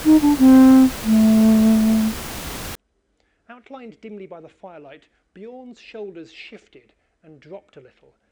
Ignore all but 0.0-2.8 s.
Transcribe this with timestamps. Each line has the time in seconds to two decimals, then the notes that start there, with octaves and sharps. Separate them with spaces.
0.05 D#4
0.22 D4
0.39 C4
1.04 A3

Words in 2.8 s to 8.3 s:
Outlined dimly by the firelight, Bjorn's shoulders shifted and dropped a little,